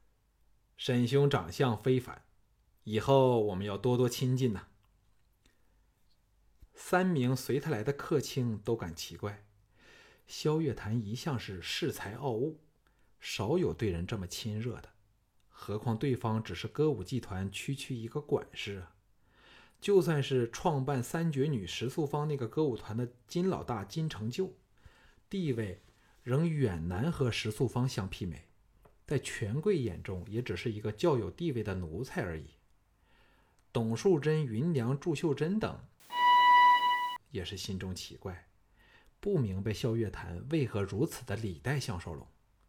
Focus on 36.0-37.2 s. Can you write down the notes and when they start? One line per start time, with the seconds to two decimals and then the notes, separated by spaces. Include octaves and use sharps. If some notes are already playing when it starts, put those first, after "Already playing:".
36.13 B5